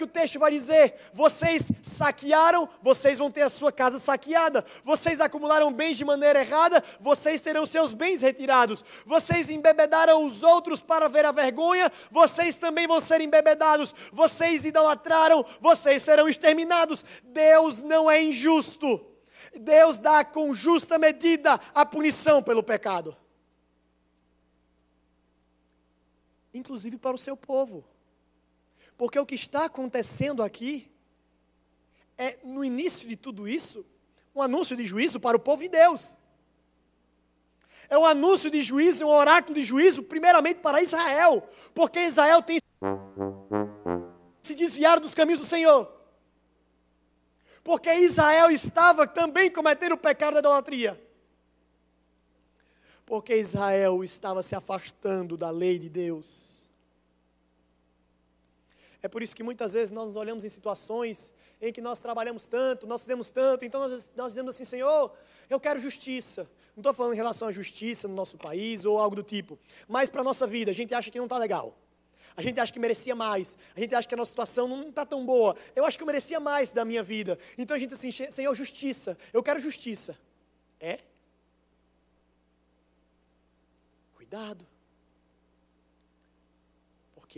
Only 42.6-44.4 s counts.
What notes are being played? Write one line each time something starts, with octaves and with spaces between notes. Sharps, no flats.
G2
G2
G#2
F2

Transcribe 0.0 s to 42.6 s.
o texto vai dizer: vocês saquearam, vocês vão ter a sua casa saqueada, vocês acumularam bens de maneira errada, vocês terão seus bens retirados, vocês embebedaram os outros para ver a vergonha, vocês também vão ser embebedados, vocês idolatraram, vocês serão exterminados. Deus não é injusto. Deus dá com justa medida a punição pelo pecado. Inclusive para o seu povo. Porque o que está acontecendo aqui é, no início de tudo isso, um anúncio de juízo para o povo de Deus. É um anúncio de juízo, um oráculo de juízo, primeiramente para Israel, porque Israel tem